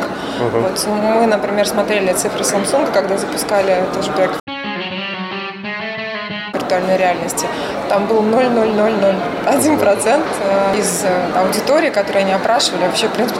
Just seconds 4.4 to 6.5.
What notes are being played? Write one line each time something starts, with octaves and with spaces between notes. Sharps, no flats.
C#4
G#3
F3
F#3
F#3
G3
F#3
G3
G#3
A3
A3
G#3
G#3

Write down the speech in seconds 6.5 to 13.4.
виртуальной реальности. Там был 0,0001% э, из э, аудитории, которую они опрашивали, вообще, в принципе,